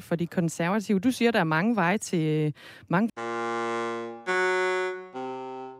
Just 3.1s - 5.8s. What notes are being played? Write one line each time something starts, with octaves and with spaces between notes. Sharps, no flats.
A#2
F#3
C3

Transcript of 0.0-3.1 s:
for de konservative. Du siger, der er mange veje til, øh, mange